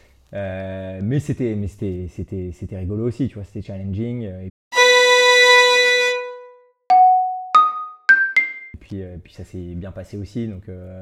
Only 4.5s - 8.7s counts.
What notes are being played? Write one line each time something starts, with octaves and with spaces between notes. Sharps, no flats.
B4 B5
F#5
D#6
G6
C7